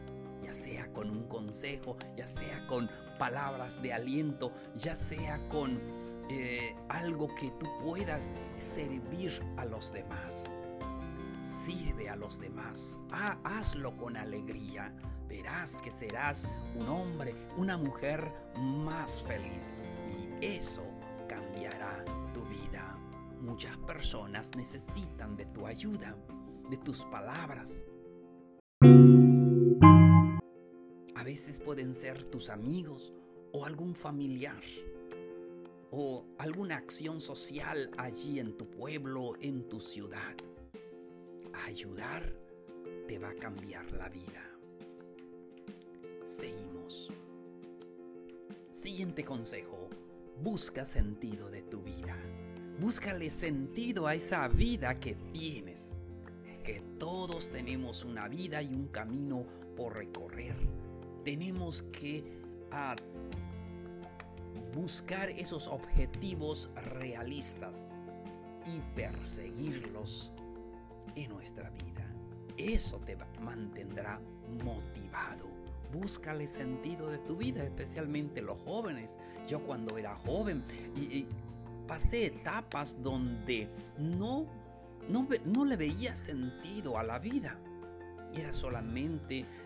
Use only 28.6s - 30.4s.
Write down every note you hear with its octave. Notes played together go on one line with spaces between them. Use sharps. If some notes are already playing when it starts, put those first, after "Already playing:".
C#3 B3 F4 F#4
G2 E3 D#4 G#5 C6